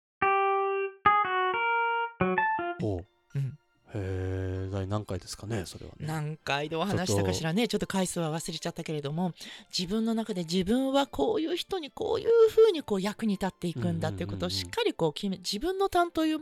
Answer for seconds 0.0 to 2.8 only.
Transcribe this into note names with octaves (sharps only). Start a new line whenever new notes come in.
G4
G#4
F#4
A#4
F#3
A5
F4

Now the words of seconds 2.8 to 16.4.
ほう。うんへえ、第何回ですかね、それはね。何回でお話したかしらね、ちょっと回数は忘れちゃったけれども、自分の中で自分はこういう人にこういうふうにこう役に立っていくんだっていうことをしっかりこう決め、自分の担当